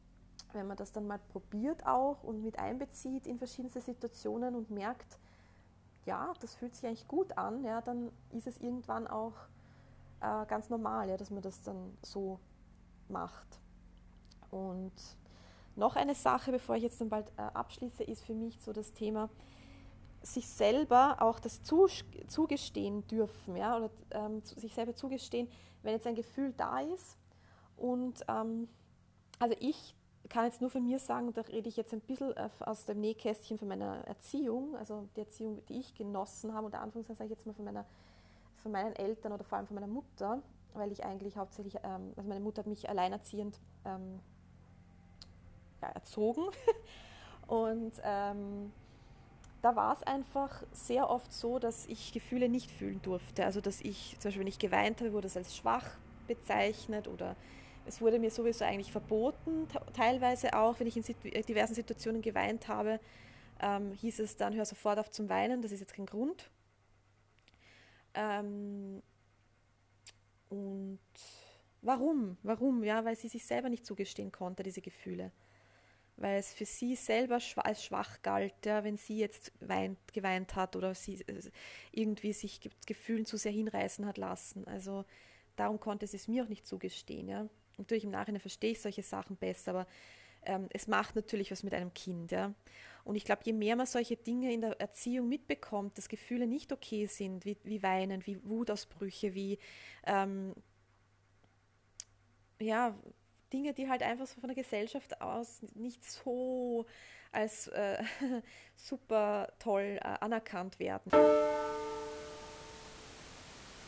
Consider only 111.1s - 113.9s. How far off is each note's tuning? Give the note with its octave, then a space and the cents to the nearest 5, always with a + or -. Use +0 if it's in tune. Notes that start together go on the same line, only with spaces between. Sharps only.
D4 +35 A4 +0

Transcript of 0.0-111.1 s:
wenn man das dann mal probiert auch und mit einbezieht in verschiedenste Situationen und merkt, ja, das fühlt sich eigentlich gut an, ja, dann ist es irgendwann auch äh, ganz normal, ja, dass man das dann so macht. Und noch eine Sache, bevor ich jetzt dann bald äh, abschließe, ist für mich so das Thema, sich selber auch das zugestehen dürfen, ja, oder ähm, sich selber zugestehen, wenn jetzt ein Gefühl da ist. Und ähm, also ich kann jetzt nur von mir sagen, da rede ich jetzt ein bisschen äh, aus dem Nähkästchen von meiner Erziehung, also die Erziehung, die ich genossen habe, unter Anführungszeichen sage ich jetzt mal von, meiner, von meinen Eltern oder vor allem von meiner Mutter, weil ich eigentlich hauptsächlich, ähm, also meine Mutter hat mich alleinerziehend ähm, ja, erzogen und ähm, da war es einfach sehr oft so, dass ich Gefühle nicht fühlen durfte. Also dass ich, zum Beispiel wenn ich geweint habe, wurde es als schwach bezeichnet oder es wurde mir sowieso eigentlich verboten, teilweise auch, wenn ich in äh, diversen Situationen geweint habe, ähm, hieß es dann, hör sofort auf zum Weinen, das ist jetzt kein Grund. Ähm, und warum? Warum? Ja, weil sie sich selber nicht zugestehen konnte, diese Gefühle. Weil es für sie selber als schwach galt, ja, wenn sie jetzt weint, geweint hat oder sie äh, irgendwie sich Gefühlen zu sehr hinreißen hat lassen. Also darum konnte sie es mir auch nicht zugestehen. Ja. Natürlich im Nachhinein verstehe ich solche Sachen besser, aber ähm, es macht natürlich was mit einem Kind. Ja? Und ich glaube, je mehr man solche Dinge in der Erziehung mitbekommt, dass Gefühle nicht okay sind, wie, wie Weinen, wie Wutausbrüche, wie ähm, ja, Dinge, die halt einfach so von der Gesellschaft aus nicht so als äh, super toll äh, anerkannt werden.